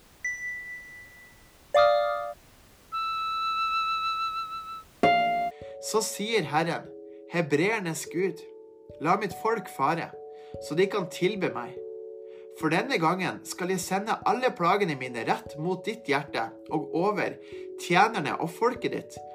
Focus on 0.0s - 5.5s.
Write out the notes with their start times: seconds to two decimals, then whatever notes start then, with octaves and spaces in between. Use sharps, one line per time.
0.25 B6
1.74 D5 F5 D6 D#6 F6
2.92 E6
5.03 F5